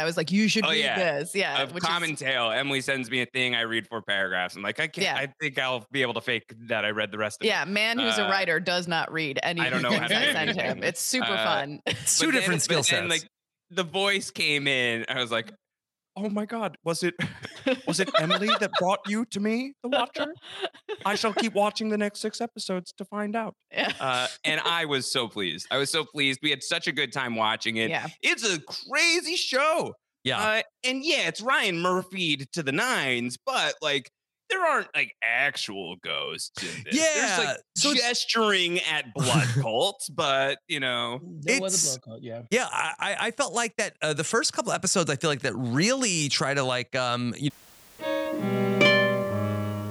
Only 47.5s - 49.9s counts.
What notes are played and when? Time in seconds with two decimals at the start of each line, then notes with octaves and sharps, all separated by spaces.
48.00 D#4 C#5
48.36 B2 G3 G#3
48.81 D5 C6
49.27 G#2